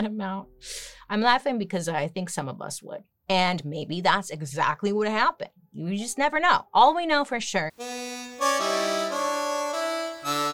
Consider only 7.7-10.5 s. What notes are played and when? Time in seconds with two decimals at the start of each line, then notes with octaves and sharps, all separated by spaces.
7.80 B3
8.41 C#4 C#5 D5
8.60 G3 D#4 E4
9.11 D4 C#5
9.73 E4
10.25 D3 E6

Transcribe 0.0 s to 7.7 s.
amount? I'm laughing because I think some of us would. And maybe that's exactly what happened. You just never know. All we know for sure